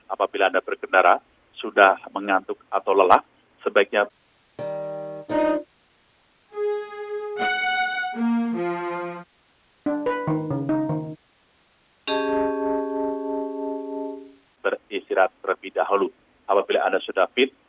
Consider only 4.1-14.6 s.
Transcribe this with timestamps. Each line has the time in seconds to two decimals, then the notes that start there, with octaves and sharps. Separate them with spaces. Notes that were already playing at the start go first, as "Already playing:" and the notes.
4.59 D#3 G3
5.29 F3 G#3 D4 D#4
6.53 G#4
7.39 F#5
8.14 A#3
8.55 F3
9.86 D4
10.06 B4
10.27 D#3
10.51 C#3
10.69 D#4
10.89 D#3
12.07 C#4 G4 G#4 D#5 A5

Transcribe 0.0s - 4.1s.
apabila Anda berkendara sudah mengantuk atau lelah, sebaiknya